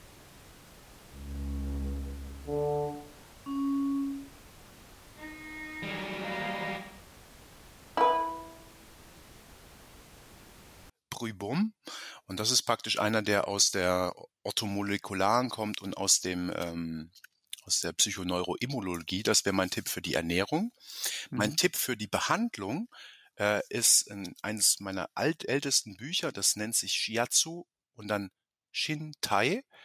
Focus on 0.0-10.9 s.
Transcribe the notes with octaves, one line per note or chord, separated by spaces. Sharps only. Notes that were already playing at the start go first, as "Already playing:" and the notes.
C#2
D3
C#4
D#4
F#3 G3
A#3 D#5
E4 B4